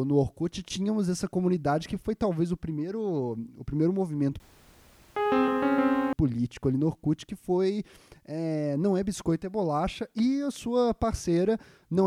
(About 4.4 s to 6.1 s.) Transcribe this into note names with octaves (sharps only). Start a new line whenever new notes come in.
G#4
C4
C4
C#4
C4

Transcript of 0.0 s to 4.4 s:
no Orkut tínhamos essa comunidade que foi talvez o primeiro, o primeiro movimento